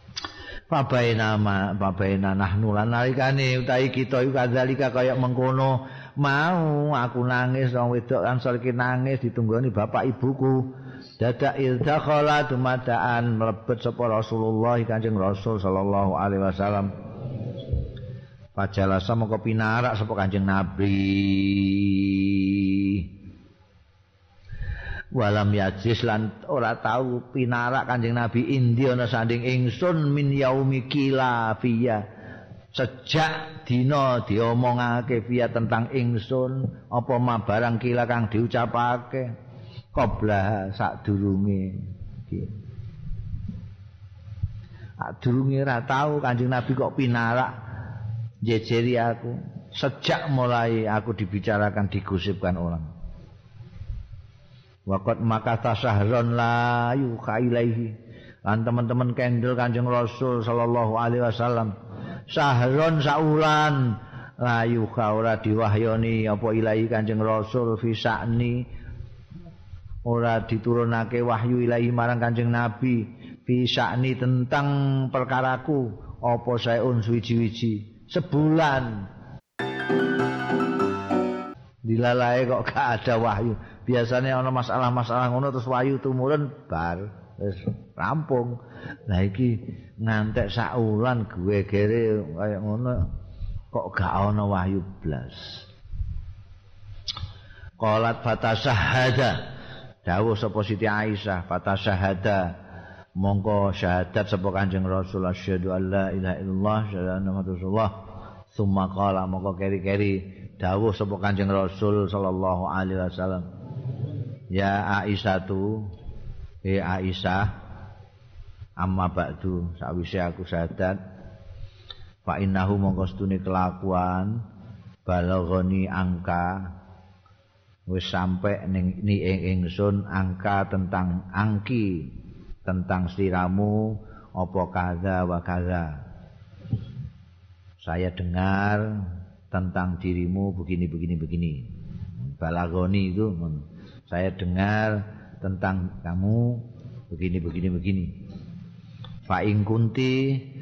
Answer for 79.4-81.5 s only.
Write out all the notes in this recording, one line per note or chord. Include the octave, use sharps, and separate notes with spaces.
C2 A6
G6
C3 E3 G3 B3
F#6
C2 E6
F#6
C3 E3 G3 B3
E6
G2 E6
F#3 B3 D4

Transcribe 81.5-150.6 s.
dilalai kok gak ada wahyu. Biasanya ana masalah-masalah ngono terus wahyu tumurun bar wis rampung. Nah iki ngantek sak wulan gue gere kaya ngono kok gak ana wahyu blas. Qalat fatasahada dawuh sapa Siti Aisyah fatasahada mongko syahadat sapa Kanjeng Rasul asyhadu alla ilaha illallah syahadu anna rasulullah. Summa qala mongko keri-keri dawuh sapa Kanjeng Rasul sallallahu alaihi wasallam Ya Aisyah tu Eh Aisyah Amma ba'du Sawisi aku sadat Fa innahu mongkostuni kelakuan Balagoni angka Wis sampai ning ni ing ingsun angka tentang angki tentang siramu apa kaza wa kaza. Saya dengar tentang dirimu begini begini begini. Balagoni itu saya dengar tentang kamu begini begini begini. Fa ing kunti